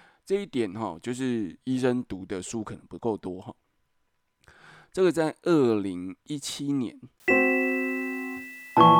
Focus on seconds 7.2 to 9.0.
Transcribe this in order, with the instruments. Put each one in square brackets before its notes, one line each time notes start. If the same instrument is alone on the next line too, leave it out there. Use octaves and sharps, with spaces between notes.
[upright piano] C4 F#4 [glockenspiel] B6 E7
[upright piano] A#2 E3 F3 [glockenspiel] A5 C#6